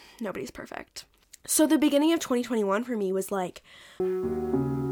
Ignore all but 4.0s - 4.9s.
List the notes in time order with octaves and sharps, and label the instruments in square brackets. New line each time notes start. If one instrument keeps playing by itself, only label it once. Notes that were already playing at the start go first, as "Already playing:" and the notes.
Already playing: [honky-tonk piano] F#3
[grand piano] D#2
C#3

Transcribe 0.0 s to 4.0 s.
nobody's perfect. So the beginning of 2021 for me was like